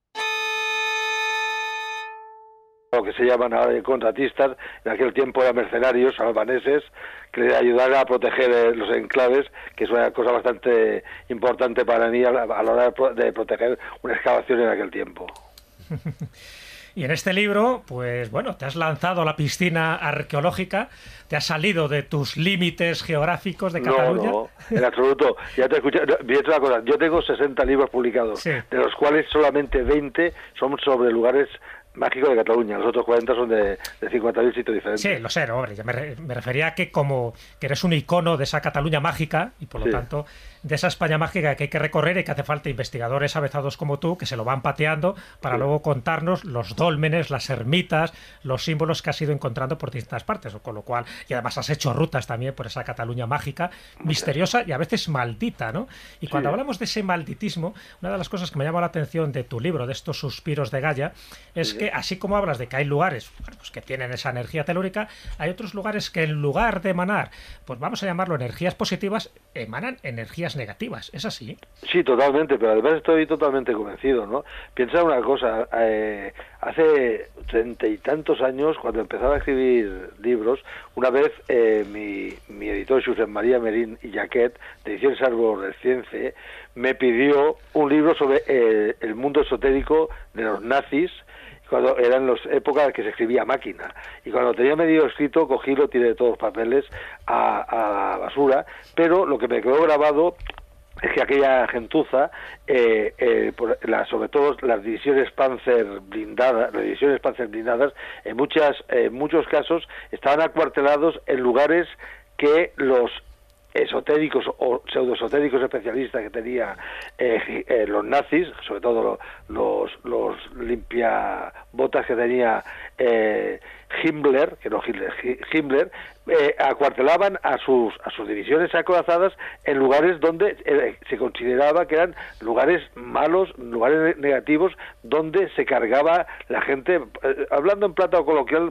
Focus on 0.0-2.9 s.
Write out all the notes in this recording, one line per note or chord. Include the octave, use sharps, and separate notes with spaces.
A4 D#6